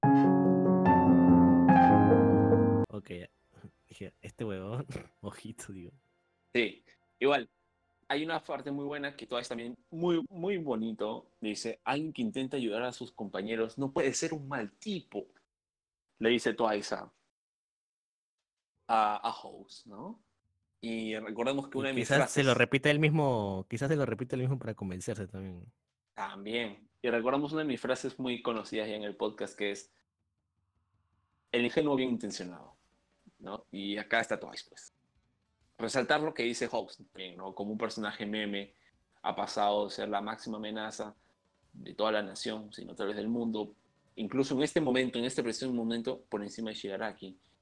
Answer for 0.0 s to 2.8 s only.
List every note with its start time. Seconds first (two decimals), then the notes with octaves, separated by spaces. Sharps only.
0.03 C#3 G#5
0.24 F#3
0.45 F#3
0.65 F#3
0.86 F2 A5
1.06 F2
1.28 F2
1.48 F2
1.69 F3 G#5
1.76 G5
1.84 G#5
1.89 G#2
2.11 A#3
2.31 G#2
2.52 A#3